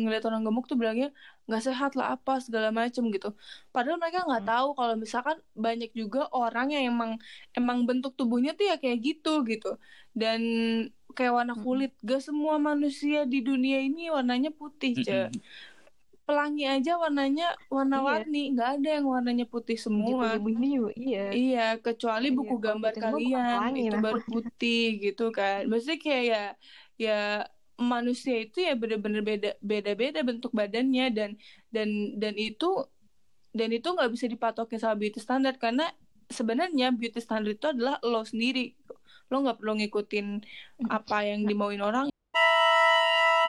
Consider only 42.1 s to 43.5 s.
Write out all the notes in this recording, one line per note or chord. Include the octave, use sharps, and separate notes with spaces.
E5 A#5 B5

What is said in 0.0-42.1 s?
ngeliat orang gemuk tuh bilangnya nggak sehat lah apa segala macem gitu. Padahal mereka nggak Hmm. tahu kalau misalkan banyak juga orang yang emang emang bentuk tubuhnya tuh ya kayak gitu gitu. Dan kayak warna Hmm. kulit. Gak semua manusia di dunia ini warnanya putih. Mm-mm. Pelangi aja warnanya warna-warni, nggak ada yang warnanya putih semua. Gitu, gitu, iya. Iya, kecuali Iya, buku gambar kalian pelangi itu baru namanya. putih gitu kan. Maksudnya kayak ya ya manusia itu ya bener-bener beda beda-beda bentuk badannya dan dan dan itu dan itu nggak bisa dipatokin sama beauty standard karena sebenarnya beauty standard itu adalah lo sendiri. Lo nggak perlu ngikutin apa yang dimauin orang